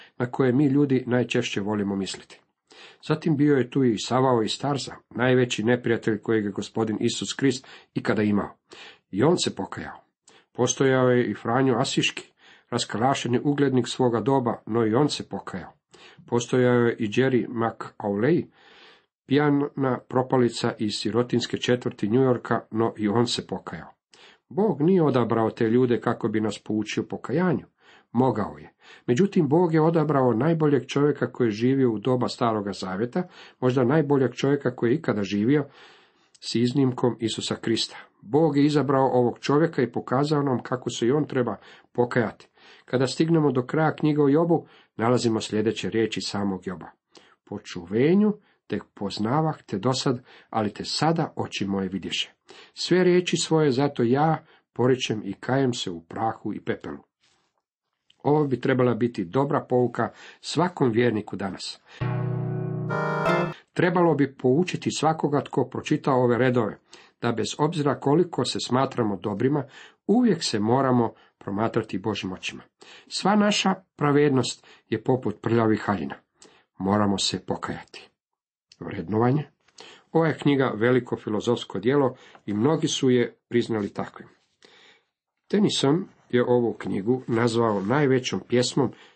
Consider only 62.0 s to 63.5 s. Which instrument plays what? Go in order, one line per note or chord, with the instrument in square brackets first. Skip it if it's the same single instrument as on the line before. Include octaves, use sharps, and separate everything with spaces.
[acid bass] B2 [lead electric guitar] D#3 F#3
[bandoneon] G3 G#3 A#4
[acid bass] F3 [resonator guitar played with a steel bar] F4 C5 E5